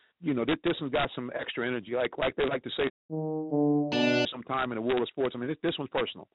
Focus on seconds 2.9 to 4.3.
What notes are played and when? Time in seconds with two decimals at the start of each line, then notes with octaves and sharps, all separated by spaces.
3.11 D#3
3.51 D3
3.93 B2 D4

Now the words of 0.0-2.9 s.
you know this, this one's got some extra energy, like like they like to say